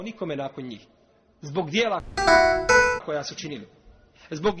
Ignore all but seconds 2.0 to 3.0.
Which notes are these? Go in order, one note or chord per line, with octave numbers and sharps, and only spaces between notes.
G4
E4 F#4
A4 B4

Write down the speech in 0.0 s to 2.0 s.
nikome nakon njih. Zbog dijela